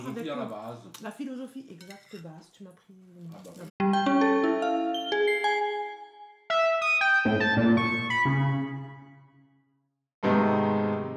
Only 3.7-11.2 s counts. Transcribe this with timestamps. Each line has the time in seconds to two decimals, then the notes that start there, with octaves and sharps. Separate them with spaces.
3.80 G3
3.93 G5
4.06 C#4
4.21 A4
4.44 E4
4.62 F5
4.94 G7
5.12 G#4
5.27 C7
5.44 G#5
6.50 E5
6.81 D#6
7.01 G5
7.25 A2
7.40 A5
7.57 A#2
7.77 C#6
8.10 B5
8.25 C#3
10.23 G#2 C3 D#3 G#3 A3 B3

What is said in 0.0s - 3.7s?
philosophie à la base. La philosophie exacte base, tu m'as pris Ah bah la oui.